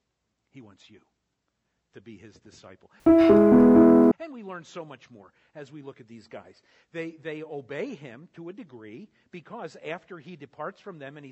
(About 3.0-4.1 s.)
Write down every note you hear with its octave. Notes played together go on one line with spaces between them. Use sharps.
E4
G#3
B3
E4